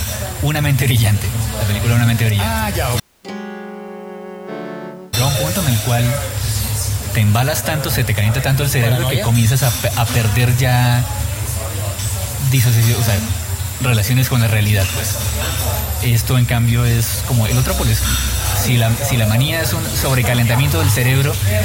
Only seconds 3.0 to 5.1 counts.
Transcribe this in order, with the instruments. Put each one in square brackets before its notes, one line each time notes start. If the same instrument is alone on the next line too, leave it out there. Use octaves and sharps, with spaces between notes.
[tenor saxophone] F#3 [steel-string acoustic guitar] G#3 G4
[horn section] D3 F3 A3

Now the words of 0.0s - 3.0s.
una mente brillante. La película Una mente brillante. Ah, ya, ok.